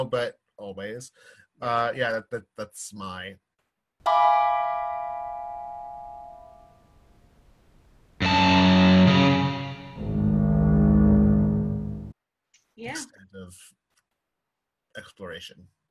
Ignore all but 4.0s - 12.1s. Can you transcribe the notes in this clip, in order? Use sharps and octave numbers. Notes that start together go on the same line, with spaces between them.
E5 F5 G#5 B5 D6
F#2 A5
C#3
G#1 C#2 A2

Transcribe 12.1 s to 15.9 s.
yeah extent of exploration.